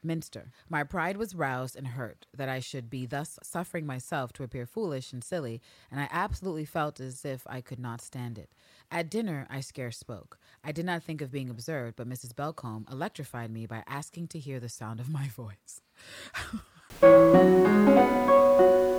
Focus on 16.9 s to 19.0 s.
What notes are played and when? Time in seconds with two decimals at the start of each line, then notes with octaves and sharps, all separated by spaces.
17.02 E3 C#5
17.34 F#3 F#4
17.65 G#3 D#4
17.87 C#4
17.96 B3 F#5
18.28 C#5
18.59 F#4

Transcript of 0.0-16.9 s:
minster. My pride was roused and hurt that I should be thus suffering myself to appear foolish and silly, and I absolutely felt as if I could not stand it. At dinner, I scarce spoke. I did not think of being observed, but Mrs. Belcombe electrified me by asking to hear the sound of my voice.